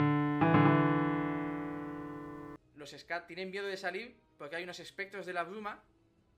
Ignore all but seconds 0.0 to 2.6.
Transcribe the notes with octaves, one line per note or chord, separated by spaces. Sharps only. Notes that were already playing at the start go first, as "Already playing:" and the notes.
Already playing: D3
E3
D3
E3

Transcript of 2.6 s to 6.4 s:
los Ska tienen miedo de salir porque hay unos espectros de la bruma